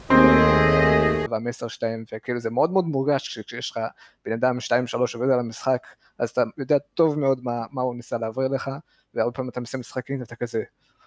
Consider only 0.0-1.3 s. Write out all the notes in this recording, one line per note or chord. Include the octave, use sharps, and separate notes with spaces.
D#2 A3 C4 G#4 D#5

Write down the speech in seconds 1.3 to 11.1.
והמסר שלהם, וכאילו זה מאוד מאוד מורגש כשיש לך בן אדם 2-3 עובד על המשחק, אז אתה יודע טוב מאוד מה, מה הוא ניסה להעביר לך, והרבה פעמים אתה מסיים משחקים ואתה כזה,